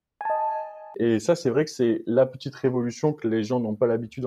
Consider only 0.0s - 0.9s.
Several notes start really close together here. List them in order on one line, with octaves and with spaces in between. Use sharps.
G#5 A5 D#5